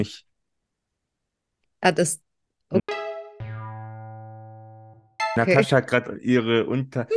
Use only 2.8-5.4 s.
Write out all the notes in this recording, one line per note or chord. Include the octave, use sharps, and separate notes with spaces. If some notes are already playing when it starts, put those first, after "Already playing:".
G#4 E5
A2
E5 A5 C7